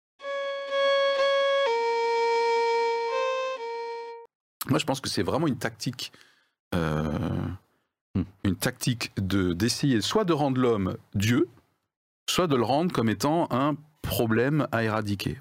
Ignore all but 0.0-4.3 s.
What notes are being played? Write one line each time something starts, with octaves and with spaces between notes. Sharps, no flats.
C#5
C#5
C#5
A#4
C5
A#4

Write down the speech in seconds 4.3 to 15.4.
Moi, je pense que c'est vraiment une tactique, euh, une tactique de d'essayer soit de rendre l'homme Dieu, soit de le rendre comme étant un problème à éradiquer.